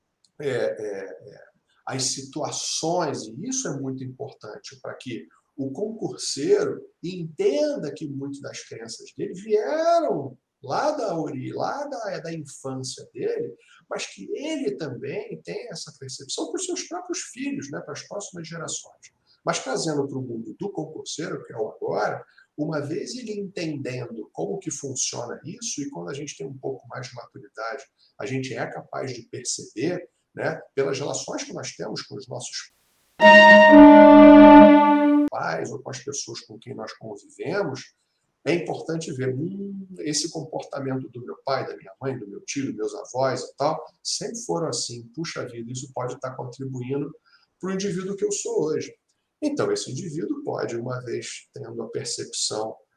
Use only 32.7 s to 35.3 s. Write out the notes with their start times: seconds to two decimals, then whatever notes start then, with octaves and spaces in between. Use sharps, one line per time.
33.23 G#3 A#5
33.71 D4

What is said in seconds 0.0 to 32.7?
é, é, é, as situações, e isso é muito importante para que o concurseiro entenda que muitas das crenças dele vieram lá da origem, lá da, da infância dele, mas que ele também tem essa percepção para os seus próprios filhos, né, para as próximas gerações. Mas trazendo para o mundo do concurseiro, que é o agora, uma vez ele entendendo como que funciona isso, e quando a gente tem um pouco mais de maturidade, a gente é capaz de perceber, né, pelas relações que nós temos com os nossos